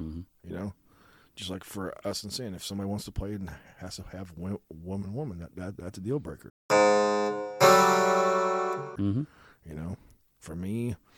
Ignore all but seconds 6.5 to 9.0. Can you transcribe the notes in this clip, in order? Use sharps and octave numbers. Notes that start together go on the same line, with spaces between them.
G#2
F#3 G3 A3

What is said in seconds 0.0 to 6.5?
You know, just like for us and saying, if somebody wants to play and has to have woman woman, that, that that's a deal breaker.